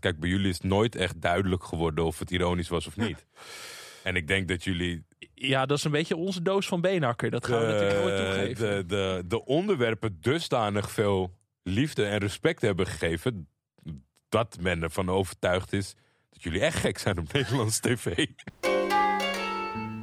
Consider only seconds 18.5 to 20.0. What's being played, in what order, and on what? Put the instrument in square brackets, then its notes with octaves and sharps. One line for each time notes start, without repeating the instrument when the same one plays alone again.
[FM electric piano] G3 D4 F4 [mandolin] F#4 C5
[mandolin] G4 G#4
C#5 F5
A4 A#4
[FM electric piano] A2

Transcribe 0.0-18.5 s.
Kijk, bij jullie is nooit echt duidelijk geworden of het ironisch was of niet. En ik denk dat jullie Ja, dat is een beetje onze doos van beenhakker. Dat gaan we natuurlijk nooit toegeven. de, de, de onderwerpen dusdanig veel liefde en respect hebben gegeven. Dat men ervan overtuigd is dat jullie echt gek zijn op Nederlandse tv.